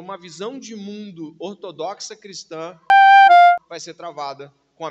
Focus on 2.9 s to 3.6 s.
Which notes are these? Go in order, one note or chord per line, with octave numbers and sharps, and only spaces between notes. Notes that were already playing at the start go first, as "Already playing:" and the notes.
Already playing: G5
F5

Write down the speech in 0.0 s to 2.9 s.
uma visão de mundo ortodoxa cristã,